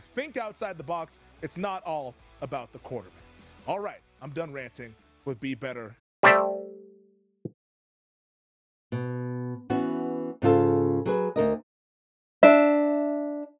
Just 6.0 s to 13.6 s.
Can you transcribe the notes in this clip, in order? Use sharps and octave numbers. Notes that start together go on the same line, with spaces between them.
G3 A3 G4 C5 D5 E5
B2
E3 B3 C#4 F#4
G#2 C#3 F4 A4
F#3 G#4 B4
D2 A#4 D#5
D4 E5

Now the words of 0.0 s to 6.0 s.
Think outside the box. It's not all about the quarterbacks. All right, I'm done ranting with Be Better.